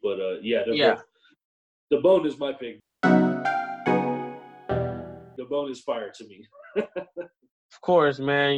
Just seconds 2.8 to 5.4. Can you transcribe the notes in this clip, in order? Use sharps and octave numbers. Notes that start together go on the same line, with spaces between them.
C#3 F#3 B3 D#4 E5 F#5
F5 G5
C#3 F#3 B3 D#4 F#5 G#5
E2 B2 G3